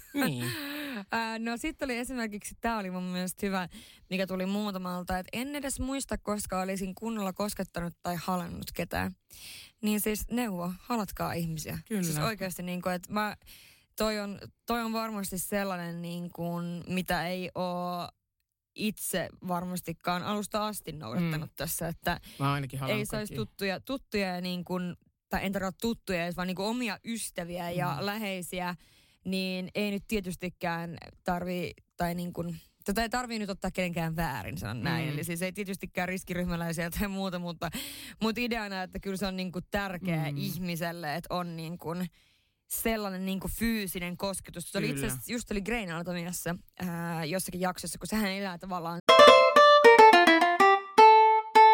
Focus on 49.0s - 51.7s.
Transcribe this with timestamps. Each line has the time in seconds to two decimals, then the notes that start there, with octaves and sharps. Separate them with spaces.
49.09 C5 E5
49.19 D5
49.27 C5 E5
49.56 D5
49.84 A#4
49.98 A4
50.13 F4
50.27 E4
50.41 F4
50.60 G4
50.98 A4
51.55 A4